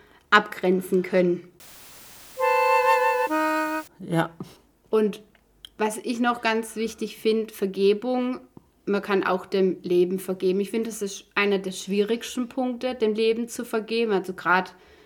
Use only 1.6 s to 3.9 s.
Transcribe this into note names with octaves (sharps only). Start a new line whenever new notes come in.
B4 C5 A5
D#4 F#6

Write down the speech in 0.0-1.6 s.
abgrenzen können.